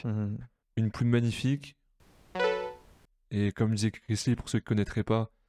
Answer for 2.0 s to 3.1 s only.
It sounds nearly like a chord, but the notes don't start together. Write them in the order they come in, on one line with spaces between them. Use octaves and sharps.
F#3 B4 A4